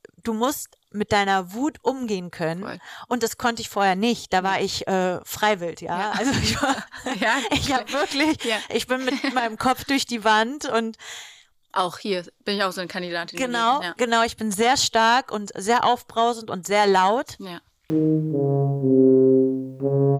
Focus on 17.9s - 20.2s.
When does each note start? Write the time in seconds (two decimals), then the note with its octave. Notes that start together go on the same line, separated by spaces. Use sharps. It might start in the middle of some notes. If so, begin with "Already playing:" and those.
Already playing: D#3
18.32 C#3
18.83 C3
19.82 C#3